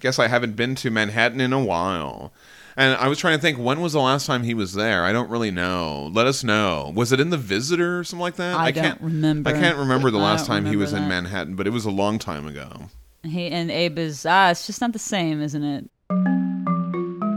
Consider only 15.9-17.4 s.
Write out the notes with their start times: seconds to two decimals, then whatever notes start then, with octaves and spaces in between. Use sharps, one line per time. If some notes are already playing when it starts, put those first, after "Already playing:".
16.10 F#3
16.26 C4
16.67 F3
16.94 F4
17.22 G#3